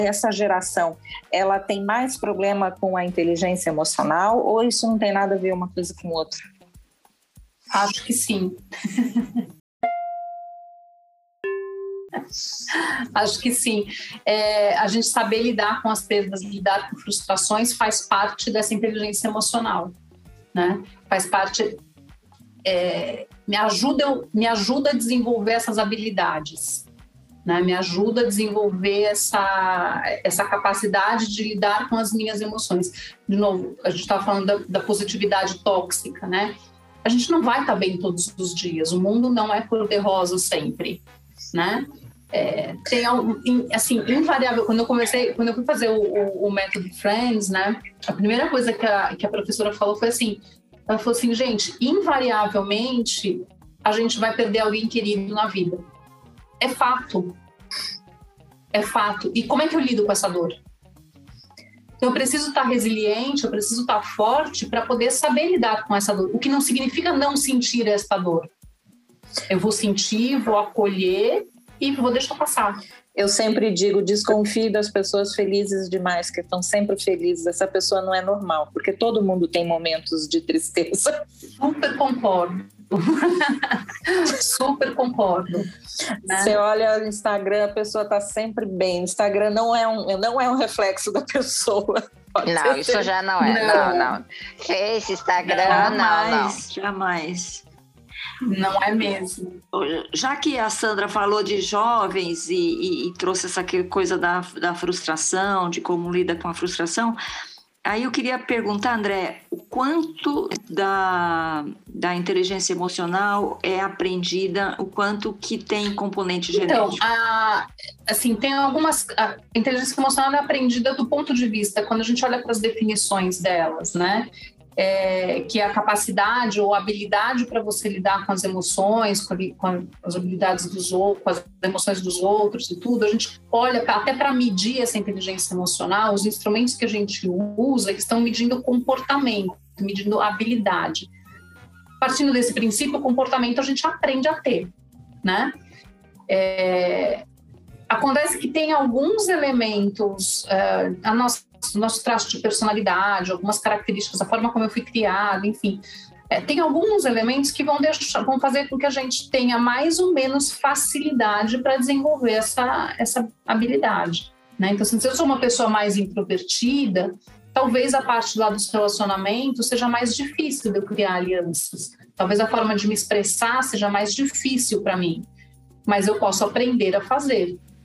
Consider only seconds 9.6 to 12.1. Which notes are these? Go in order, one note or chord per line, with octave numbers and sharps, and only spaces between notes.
F5
G4